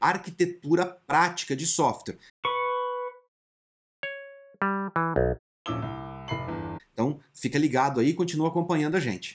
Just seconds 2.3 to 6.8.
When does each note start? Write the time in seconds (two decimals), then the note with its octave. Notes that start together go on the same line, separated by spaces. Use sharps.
2.45 B4 C#6
4.03 C#5
4.62 G3
4.96 E3
5.16 B1
5.66 D#1 A#1 C#4 D6 E6 G7
5.82 C2
6.28 F1 B5 C7 F#7
6.48 G1 E2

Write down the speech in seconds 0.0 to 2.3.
arquitetura prática de software.